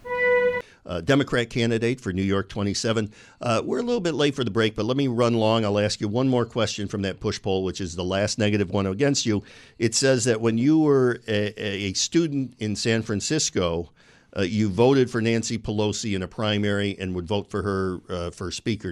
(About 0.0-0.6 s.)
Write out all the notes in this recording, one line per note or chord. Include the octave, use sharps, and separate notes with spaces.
B4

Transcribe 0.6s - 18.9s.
uh, Democrat candidate for New York 27. Uh, we're a little bit late for the break, but let me run long. I'll ask you one more question from that push poll, which is the last negative one against you. It says that when you were a, a student in San Francisco, uh, you voted for Nancy Pelosi in a primary and would vote for her uh, for speaker.